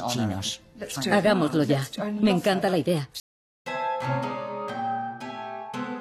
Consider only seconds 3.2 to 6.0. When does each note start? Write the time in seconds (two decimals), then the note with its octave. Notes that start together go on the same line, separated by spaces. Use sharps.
3.66 C5 E5 G#5 A5
4.00 A2 C3 C4 C#4
4.22 G#3 C#4 D#4 D5
4.68 A#2 G5
5.20 A3 G4 G#5
5.73 G#3 B3 A4 C5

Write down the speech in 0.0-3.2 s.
chinos. Hagámoslo ya. Me encanta la idea.